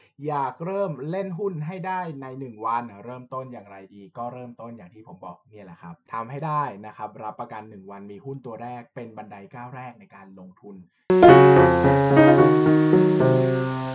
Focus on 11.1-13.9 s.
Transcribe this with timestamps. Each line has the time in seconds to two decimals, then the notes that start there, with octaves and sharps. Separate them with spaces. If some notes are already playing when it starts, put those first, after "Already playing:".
Already playing: F#3
11.23 F4
11.28 C#3 F#4
11.56 F2
11.84 C#3
12.10 C#3
12.16 D#4
12.27 F4
12.38 D#3 F#4
12.66 D#3
12.93 F#3
13.20 C3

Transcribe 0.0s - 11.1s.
อยากเริ่มเล่นหุ้นให้ได้ใน 1 วัน เริ่มต้นอย่างไรดี ก็เริ่มต้นอย่างที่ผมบอกเนี่ยแหละครับทำให้ได้นะครับ รับประกัน 1 วันมีหุ้นตัวแรกเป็นบันไดก้าวแรกในการลงทุน